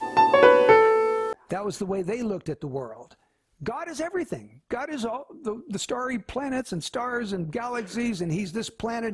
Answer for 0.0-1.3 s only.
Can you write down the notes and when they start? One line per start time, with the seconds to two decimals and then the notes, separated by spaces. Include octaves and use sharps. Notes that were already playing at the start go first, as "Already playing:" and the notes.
Already playing: A5
0.17 A5
0.33 C#5
0.43 B4
0.69 A4